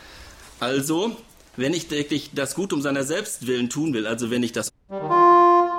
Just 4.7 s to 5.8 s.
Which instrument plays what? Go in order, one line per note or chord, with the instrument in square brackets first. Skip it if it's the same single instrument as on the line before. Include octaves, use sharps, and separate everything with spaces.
[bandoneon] G3
D#3
F4